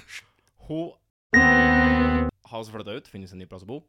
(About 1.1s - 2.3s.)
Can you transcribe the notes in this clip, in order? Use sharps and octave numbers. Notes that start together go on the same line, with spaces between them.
D#2 B3 C4 A#6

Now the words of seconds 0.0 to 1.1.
Hun